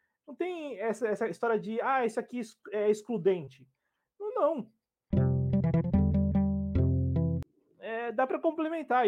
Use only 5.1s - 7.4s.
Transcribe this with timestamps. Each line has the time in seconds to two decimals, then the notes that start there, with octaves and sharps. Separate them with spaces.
5.13 F2 C3 G3
5.53 G3
5.64 E3
5.74 E3
5.84 F3
5.93 E2 D3 G3
6.14 G3
6.35 G3
6.75 F2 C3
7.16 E3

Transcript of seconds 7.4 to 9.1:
É, dá para complementar.